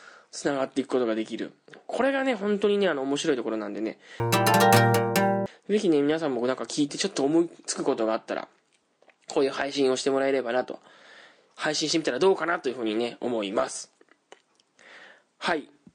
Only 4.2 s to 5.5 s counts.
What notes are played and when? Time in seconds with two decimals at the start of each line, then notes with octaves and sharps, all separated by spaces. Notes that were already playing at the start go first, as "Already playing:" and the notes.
Already playing: A#2
4.32 G3 E4 G4
4.46 F4 A4
4.54 G3
4.60 G4 A#4
4.72 A#2 G4 A#4
4.94 A#2
5.16 G3